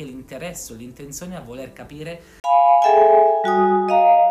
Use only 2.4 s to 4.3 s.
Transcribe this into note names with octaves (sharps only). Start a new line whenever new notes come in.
F5 G#5 B5
G#4 A4 E5 G5 G#5
G3 F#4 G#5 D#6
D#5 F5 A#5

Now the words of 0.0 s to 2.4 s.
l'interesse o l'intenzione a voler capire